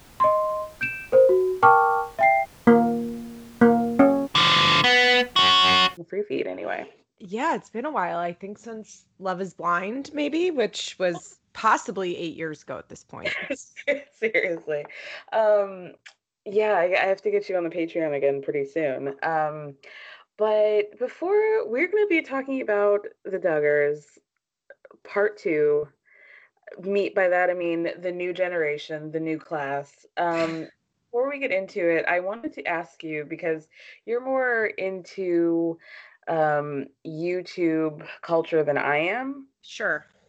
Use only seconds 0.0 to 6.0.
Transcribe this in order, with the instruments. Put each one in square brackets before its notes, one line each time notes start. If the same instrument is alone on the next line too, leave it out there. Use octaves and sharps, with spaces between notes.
[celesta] D#5 C6
G6 D7 E7
A#4 C5
F#4
A#4 G5 A5 C#6 D6 F6
E5 G5 C7
[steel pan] A#3
A#3
C#4
[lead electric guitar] D3 F3
B3
C#4 F#4